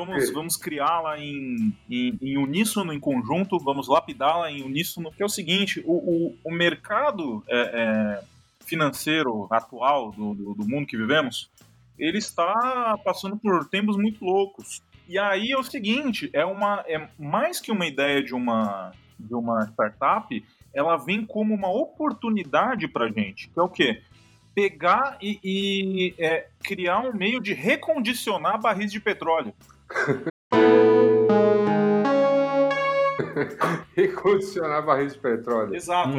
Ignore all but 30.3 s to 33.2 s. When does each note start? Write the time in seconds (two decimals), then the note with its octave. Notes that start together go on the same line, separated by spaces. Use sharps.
30.52 A#2 A3 B3 E4
31.29 G#3
31.67 D#3
32.05 C#4
32.71 C#5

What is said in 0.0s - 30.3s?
Vamos, porque- vamos criá-la em, em, em uníssono, em conjunto, vamos lapidá-la em uníssono, que é o seguinte, o, o, o mercado é, é, financeiro atual do, do, do mundo que vivemos, ele está passando por tempos muito loucos. E aí é o seguinte, é, uma, é mais que uma ideia de uma, de uma startup, ela vem como uma oportunidade para gente, que é o quê? Pegar e, e, é, criar um meio de recondicionar barris de petróleo.